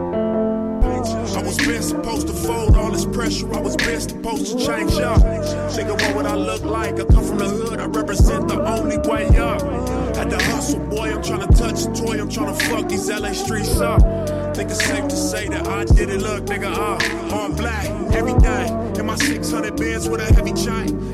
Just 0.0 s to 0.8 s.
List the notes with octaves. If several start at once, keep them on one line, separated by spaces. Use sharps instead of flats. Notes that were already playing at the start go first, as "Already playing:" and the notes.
Already playing: F2 F3 C5
A3
A3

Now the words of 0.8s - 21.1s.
I was been supposed to fold all this pressure. I was been supposed to change up. Nigga, what I look like? I come from the hood, I represent the only way up. Had to hustle, boy. I'm trying to touch the toy. I'm trying to fuck these LA streets up. Think it's safe to say that I did it. Look, nigga, uh, all black, everything. In my 600 bands with a heavy chain.